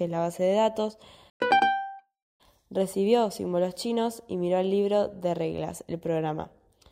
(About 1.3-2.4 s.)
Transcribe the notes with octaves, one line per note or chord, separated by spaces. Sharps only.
B4
G5
G5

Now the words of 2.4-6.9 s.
recibió símbolos chinos y miró el libro de reglas, el programa.